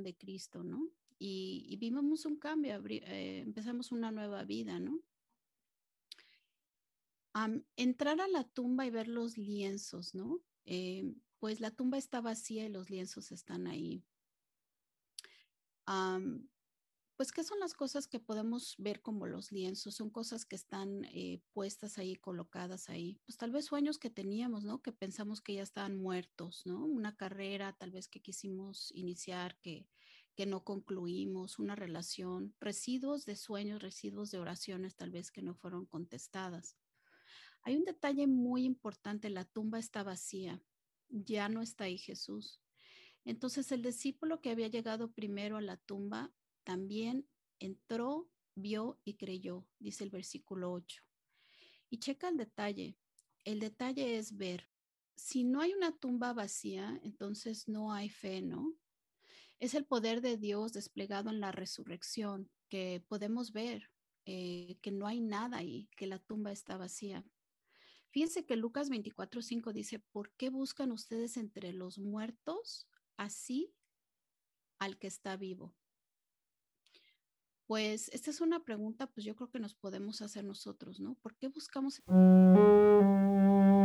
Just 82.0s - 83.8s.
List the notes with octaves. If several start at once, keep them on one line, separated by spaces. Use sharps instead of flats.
F#3
G#3
G3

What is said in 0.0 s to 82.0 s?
de Cristo, ¿no? Y, vivimos un cambio, eh, empezamos una nueva vida, ¿no? entrar a la tumba y ver los lienzos, ¿no? Eh, pues la tumba está vacía y los lienzos están ahí pues, ¿qué son las cosas que podemos ver como los lienzos? Son cosas que están eh, puestas ahí, colocadas ahí. Pues tal vez sueños que teníamos, ¿no? Que pensamos que ya estaban muertos, ¿no? Una carrera tal vez que quisimos iniciar, que, que no concluimos, una relación, residuos de sueños, residuos de oraciones tal vez que no fueron contestadas. Hay un detalle muy importante, la tumba está vacía, ya no está ahí Jesús. Entonces el discípulo que había llegado primero a la tumba también entró, vio y creyó, dice el versículo 8. Y checa el detalle. El detalle es ver. Si no hay una tumba vacía, entonces no hay fe, ¿no? Es el poder de Dios desplegado en la resurrección que podemos ver, eh, que no hay nada ahí, que la tumba está vacía. Fíjense que Lucas 24:5 dice, ¿por qué buscan ustedes entre los muertos así al que está vivo? Pues esta es una pregunta, pues yo creo que nos podemos hacer nosotros, ¿no? ¿Por qué buscamos